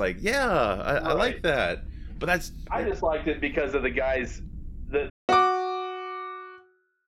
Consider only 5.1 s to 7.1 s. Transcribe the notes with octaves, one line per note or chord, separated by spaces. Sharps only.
F#4 D6